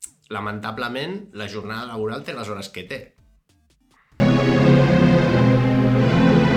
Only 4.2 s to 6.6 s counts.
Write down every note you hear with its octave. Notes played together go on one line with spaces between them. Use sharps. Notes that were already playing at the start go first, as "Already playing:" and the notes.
Already playing: C3 E3 G#3 B3 C#5
E2 C#3 F3 G#3 B3 C5
B2 G#3 C4
E2 C#3 F3 A3 C4 B4